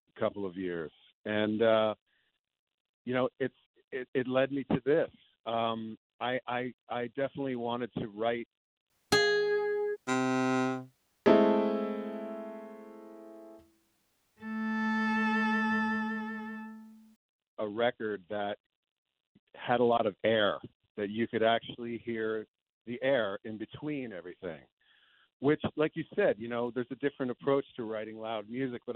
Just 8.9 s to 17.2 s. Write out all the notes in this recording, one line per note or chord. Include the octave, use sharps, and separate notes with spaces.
G#4
C3
G#3 A3 C4 E4
A3 A4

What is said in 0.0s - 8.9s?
couple of years. And uh you know, it's it, it led me to this. Um I I I definitely wanted to write